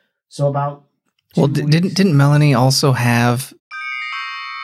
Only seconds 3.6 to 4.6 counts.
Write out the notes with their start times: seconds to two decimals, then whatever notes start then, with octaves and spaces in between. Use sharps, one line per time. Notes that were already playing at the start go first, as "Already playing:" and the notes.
3.71 D#6 G6 D7
3.81 C#7
3.92 C7
4.02 A#6
4.12 C#6 E6 G6 A#6